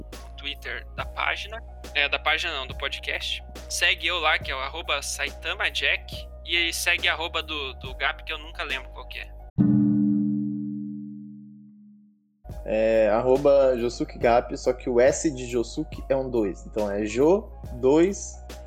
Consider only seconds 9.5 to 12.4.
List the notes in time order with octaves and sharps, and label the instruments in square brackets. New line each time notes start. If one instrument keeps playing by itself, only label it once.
[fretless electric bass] C3 F#3 G#3 D4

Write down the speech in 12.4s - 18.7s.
É arroba Josuke Gap, só que o S de Josuke é um 2. Então é Jo 2